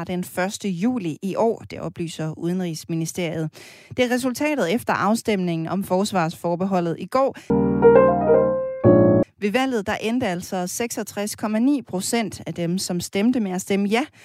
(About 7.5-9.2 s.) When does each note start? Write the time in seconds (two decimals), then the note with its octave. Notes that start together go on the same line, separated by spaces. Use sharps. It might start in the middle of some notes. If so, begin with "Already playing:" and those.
Already playing: D#2 C#3 G3 A#3 A#4
7.82 A#4
7.95 C5
8.08 F5
8.21 D#5
8.27 A#4
8.34 C5
8.84 A#1 G#2 F3 C#5